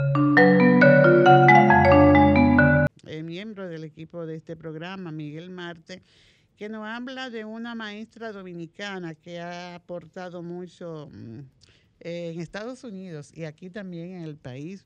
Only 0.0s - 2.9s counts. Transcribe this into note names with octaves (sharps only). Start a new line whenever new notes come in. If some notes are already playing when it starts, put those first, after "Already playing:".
Already playing: C#3
D4
F#3 B4
B3
D3 C#5
F4
C#3 F#5
G#3
F5
F2
C#5
D4
G#3
B3
D3